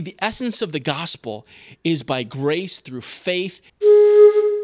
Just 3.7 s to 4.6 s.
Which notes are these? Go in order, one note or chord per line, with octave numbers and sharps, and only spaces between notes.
G#4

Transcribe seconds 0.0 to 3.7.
the essence of the gospel is by grace through faith